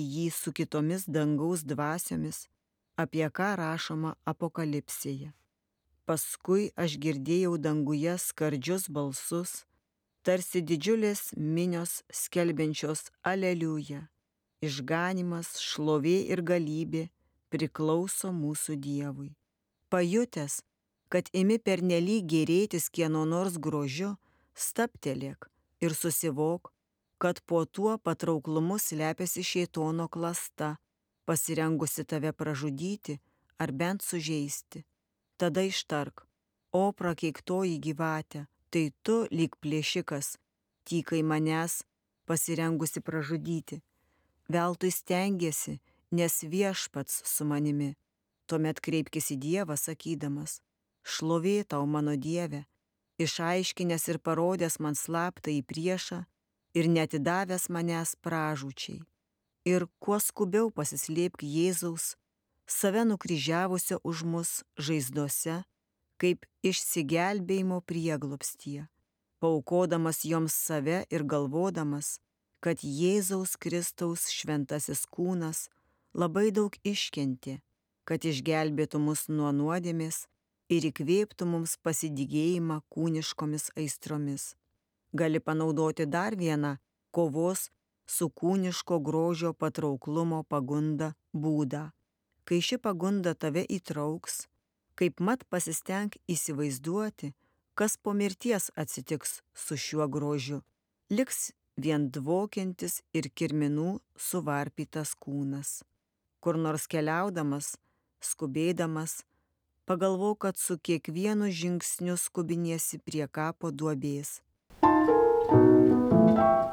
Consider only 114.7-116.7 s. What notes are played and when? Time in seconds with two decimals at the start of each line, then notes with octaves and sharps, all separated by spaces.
114.83 D#4 F4 A5 C6
115.08 A4 A#4 G#5
115.49 B2 D#4 A5
115.91 B3
116.11 E3 F3 A3
116.36 E5 G5 C#6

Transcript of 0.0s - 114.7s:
jį su kitomis dangaus dvasiomis, apie ką rašoma apokalipsėje. Paskui aš girdėjau danguje skardžius balsus, tarsi didžiulės minios skelbiančios aleliuja. Išganimas, šlovė ir galybė priklauso mūsų Dievui. Pajutęs, kad imi pernelyg gerėtis kieno nors grožiu, staptelėk ir susivok, kad po tuo patrauklumu slepiasi šėtono klasta, pasirengusi tave pražudyti ar bent sužeisti. Tada ištark, o prakeiktoji gyvatė, tai tu lyg plėšikas, tykai manęs pasirengusi pražudyti. Veltui stengiasi, nes viešpats su manimi. Tuomet kreipkis į Dievą sakydamas, šlovė tau mano Dieve, išaiškinęs ir parodęs man slaptą į priešą ir netidavęs manęs pražūčiai. Ir kuo skubiau pasislėpk Jėzaus, save nukryžiavusio už mus žaizdose kaip išsigelbėjimo prieglopstyje, paukodamas joms save ir galvodamas, kad Jėzaus Kristaus šventasis kūnas labai daug iškentė, kad išgelbėtų mus nuo nuodėmės ir įkvėptų mums pasidygėjimą kūniškomis aistromis. Gali panaudoti dar vieną kovos su kūniško grožio patrauklumo pagunda būdą. Kai ši pagunda tave įtrauks, kaip mat pasisteng įsivaizduoti, kas po mirties atsitiks su šiuo grožiu. Liks vien dvokiantis ir kirminų suvarpytas kūnas. Kur nors keliaudamas, skubėdamas, pagalvok, kad su kiekvienu žingsniu skubinėsi prie kapo duobės.